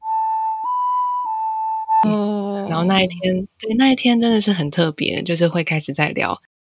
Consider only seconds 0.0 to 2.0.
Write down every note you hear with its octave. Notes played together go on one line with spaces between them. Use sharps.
A5
B5
A5
A5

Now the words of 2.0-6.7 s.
哦然后那一天，对那一天真的是很特别，就是会开始在聊，